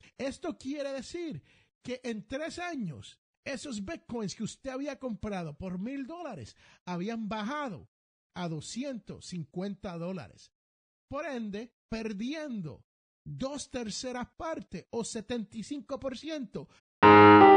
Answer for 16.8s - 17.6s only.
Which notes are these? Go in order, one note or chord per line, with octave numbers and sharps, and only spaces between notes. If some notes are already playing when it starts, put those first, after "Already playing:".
G#2
G4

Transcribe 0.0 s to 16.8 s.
Esto quiere decir que en tres años esos bitcoins que usted había comprado por mil dólares habían bajado a 250 dólares por ende, perdiendo dos terceras partes o 75%